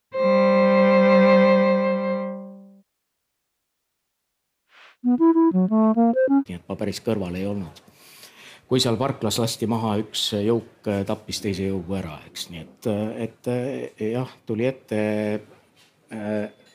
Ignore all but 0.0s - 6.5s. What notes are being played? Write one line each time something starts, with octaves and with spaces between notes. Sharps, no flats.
G3 C5
B3
E4
E4
F#3
A3
A#3
C5
C#4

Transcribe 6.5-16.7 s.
nii et ma päris kõrval ei olnud kui seal parklas lasti maha üks jõuk, tappis teise jõugu ära, eks, nii et, et jah, tuli ette äh,